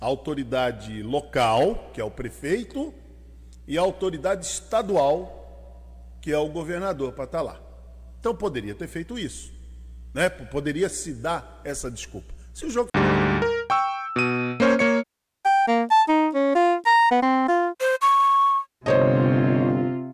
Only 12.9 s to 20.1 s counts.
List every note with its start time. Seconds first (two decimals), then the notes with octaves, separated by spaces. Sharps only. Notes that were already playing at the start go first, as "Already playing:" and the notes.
12.94 D2 G#2 G3
13.42 A#4
13.70 G5 C#6 E6
14.16 B2 D#7
14.60 A#3 C#4 C5 C#5
14.79 A#3 C#5 C#7
15.46 G5
15.68 A#3
15.91 A5
16.08 D#4
16.34 C#4
16.55 F4
16.86 A#5
17.11 B3
17.23 C4
17.49 F4
17.80 C5
18.02 C#6
18.86 G1 C3 F4 C5 C#5 D#5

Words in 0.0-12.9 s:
autoridade local, que é o prefeito, e a autoridade estadual, que é o governador, para estar tá lá. Então poderia ter feito isso. Né? Poderia se dar essa desculpa. Se o jogo